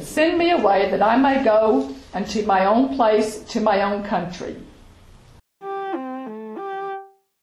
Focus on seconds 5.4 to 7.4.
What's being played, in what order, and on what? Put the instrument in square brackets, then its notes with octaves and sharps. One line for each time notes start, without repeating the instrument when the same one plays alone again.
[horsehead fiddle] G4
C4
A3
G4